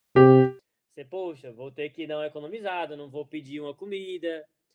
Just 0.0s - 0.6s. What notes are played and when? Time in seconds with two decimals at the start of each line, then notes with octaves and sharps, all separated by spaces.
0.16 C3 G4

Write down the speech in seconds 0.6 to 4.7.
Você, poxa, vou ter que dar uma economizada, não vou pedir uma comida,